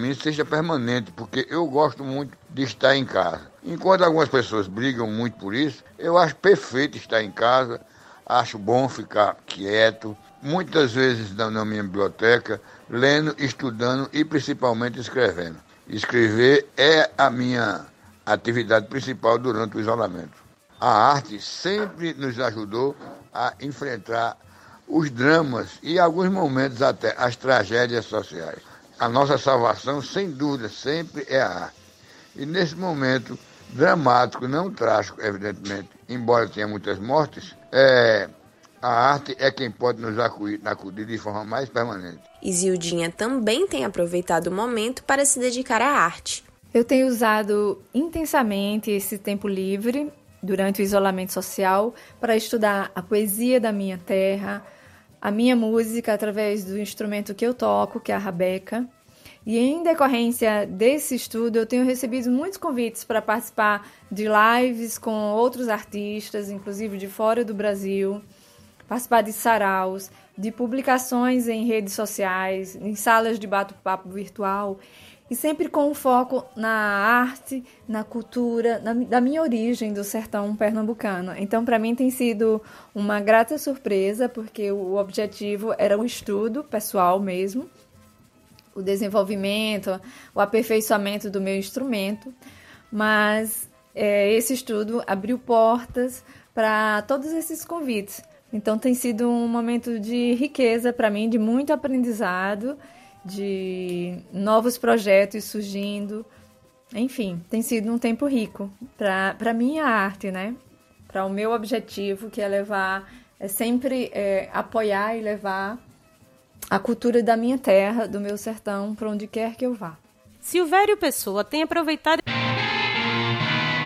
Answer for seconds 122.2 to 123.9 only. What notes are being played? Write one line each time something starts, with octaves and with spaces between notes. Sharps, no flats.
A#2 C4
G#4 A4
A#2 A#3
D#3 B3